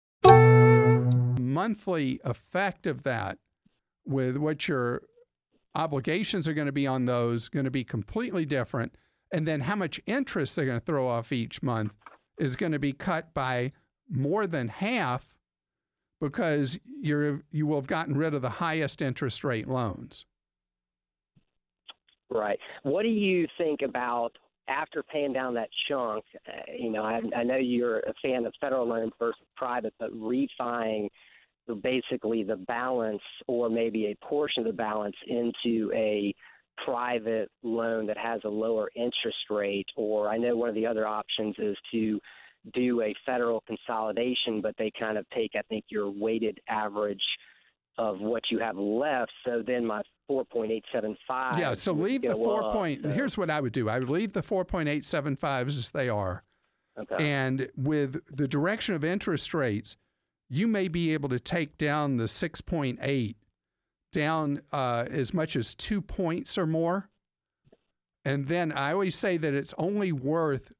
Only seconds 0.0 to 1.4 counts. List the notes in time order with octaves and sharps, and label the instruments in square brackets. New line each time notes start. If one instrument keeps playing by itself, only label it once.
[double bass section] B2 [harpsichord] F#4 G5 [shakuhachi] A4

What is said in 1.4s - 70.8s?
monthly effect of that with what your obligations are going to be on those going to be completely different and then how much interest they're going to throw off each month is going to be cut by more than half because you're you will have gotten rid of the highest interest rate loans. Right. What do you think about after paying down that chunk? Uh, you know, I, I know you're a fan of federal loans versus private, but refining basically the balance or maybe a portion of the balance into a private loan that has a lower interest rate, or I know one of the other options is to do a federal consolidation, but they kind of take, I think, your weighted average of what you have left. So then my 4.875. Yeah, so leave the four up, point. so- Here's what I would do. I would leave the four point eight seven fives as they are, Okay. and with the direction of interest rates, you may be able to take down the six point eight down uh, as much as two points or more. And then I always say that it's only worth